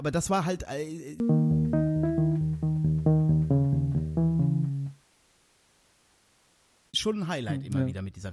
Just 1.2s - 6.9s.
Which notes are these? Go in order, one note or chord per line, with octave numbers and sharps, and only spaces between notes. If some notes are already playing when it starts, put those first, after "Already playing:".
Already playing: A#3
D#3
D#2
D#3 D#4
D#2
E4
D#3
D#2
D#3
D#2
D#3
D#2
C#3
D#2
D#2
E3
C#3